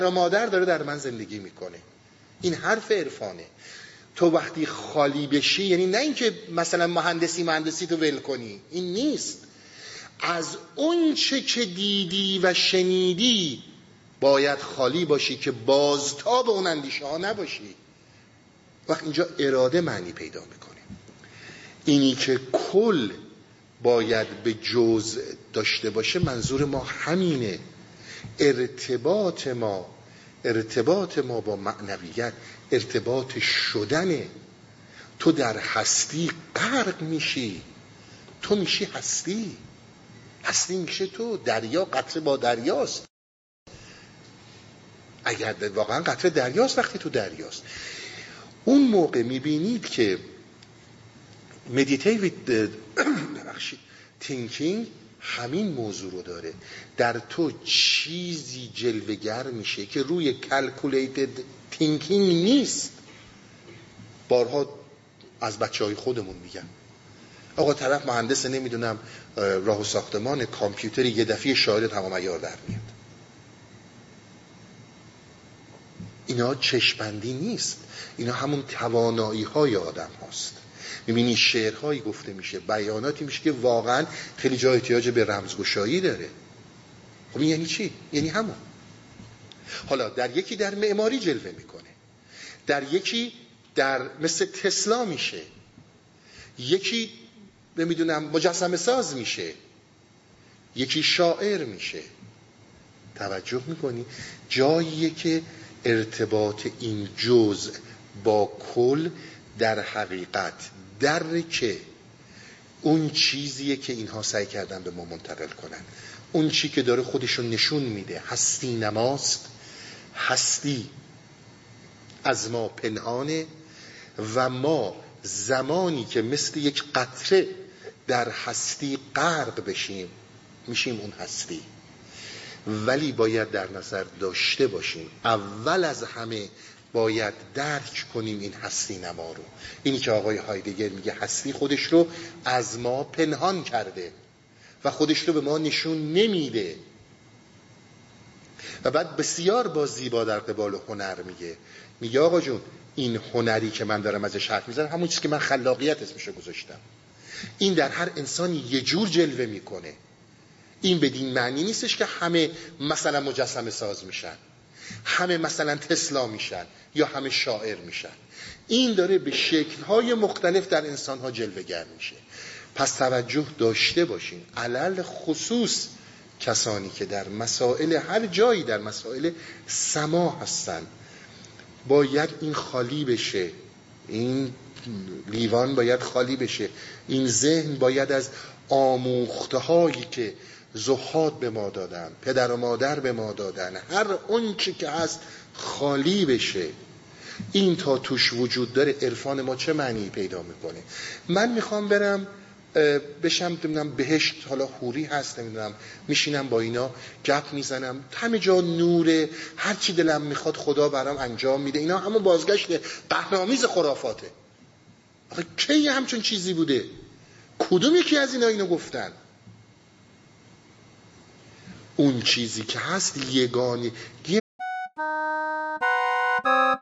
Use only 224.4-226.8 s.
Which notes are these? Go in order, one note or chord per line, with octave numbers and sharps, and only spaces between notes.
F#5
D#4
B4 F#5 A#5 C6
C4 C#5 D#6 E6